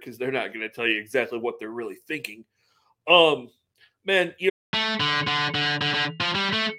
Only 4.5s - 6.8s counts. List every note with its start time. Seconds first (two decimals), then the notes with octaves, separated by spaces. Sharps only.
4.74 A3
5.00 D3
5.27 D3
5.55 D3
5.81 D3
5.94 D3
6.21 F3
6.35 G3
6.53 A3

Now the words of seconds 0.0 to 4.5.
because they're not going to tell you exactly what they're really thinking. Um, man, you